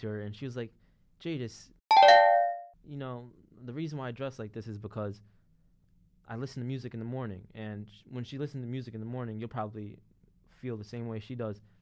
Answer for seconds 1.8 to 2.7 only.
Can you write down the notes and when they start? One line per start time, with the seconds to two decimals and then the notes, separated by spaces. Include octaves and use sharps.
1.91 A5
1.97 G5
2.03 D5
2.08 F5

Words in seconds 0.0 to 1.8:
to her and she was like, Jadis,